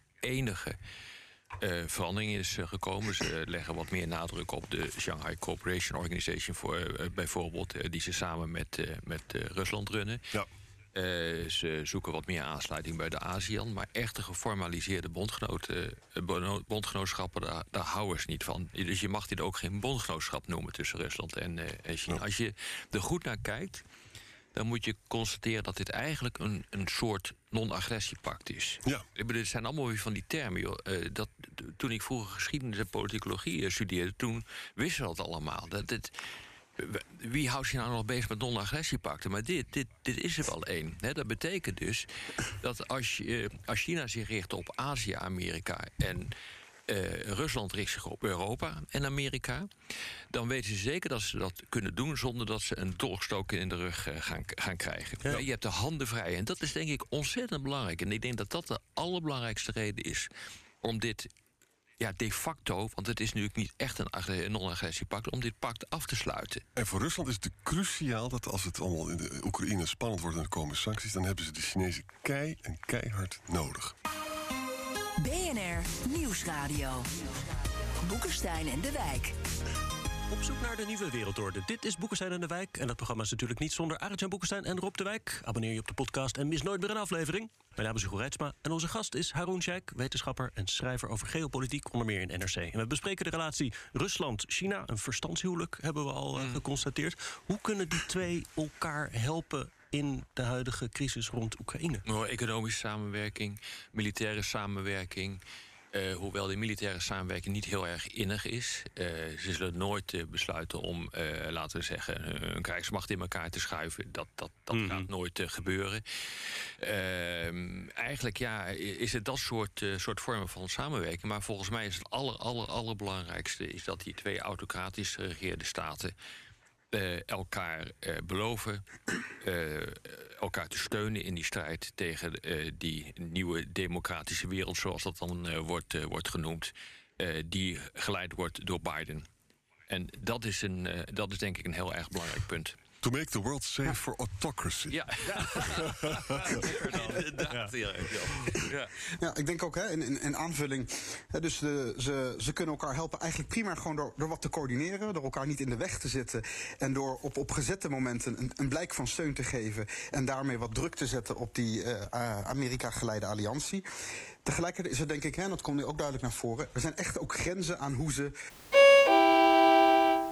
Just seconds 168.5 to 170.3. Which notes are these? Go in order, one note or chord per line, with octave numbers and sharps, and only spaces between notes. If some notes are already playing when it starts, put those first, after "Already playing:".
C#5
E4 G4